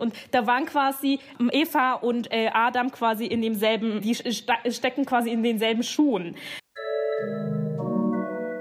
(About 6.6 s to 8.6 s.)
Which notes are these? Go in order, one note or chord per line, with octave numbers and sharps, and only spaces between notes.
A4 C#5 D5 E5 E6
C3 D#3 G#3
F#3 G3 A#3 D#4 F#4
B4 E5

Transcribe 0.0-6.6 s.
Und da waren quasi Eva und äh, Adam quasi in demselben, die stecken quasi in denselben Schuhen.